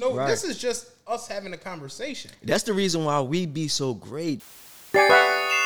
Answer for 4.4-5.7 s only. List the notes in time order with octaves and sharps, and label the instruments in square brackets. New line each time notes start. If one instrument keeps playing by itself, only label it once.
[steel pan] G4 D5 G#5 [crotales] A6 C7 C#7
[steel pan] B4 E5 F#5 [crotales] C#6 D#6 F#6
[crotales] C7 E7 F7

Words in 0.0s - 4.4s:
No, Mm-hmm. Right. this is just us having a conversation. That's the reason why we be so great.